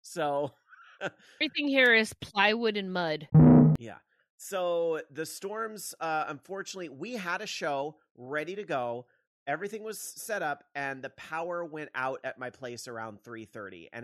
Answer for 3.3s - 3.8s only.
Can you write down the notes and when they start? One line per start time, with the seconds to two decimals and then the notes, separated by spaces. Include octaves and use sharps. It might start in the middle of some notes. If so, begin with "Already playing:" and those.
3.34 D#3
3.39 B3
3.44 A3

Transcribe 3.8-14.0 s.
yeah. So the storms, uh, unfortunately, we had a show ready to go. Everything was set up, and the power went out at my place around 3:30, and